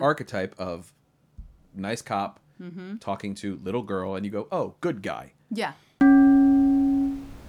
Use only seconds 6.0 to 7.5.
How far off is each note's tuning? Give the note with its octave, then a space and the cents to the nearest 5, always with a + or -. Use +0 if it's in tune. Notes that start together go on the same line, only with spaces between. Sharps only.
C#4 -10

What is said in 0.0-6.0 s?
archetype of nice cop Mm-hmm. talking to little girl, and you go, oh, good guy, Yeah.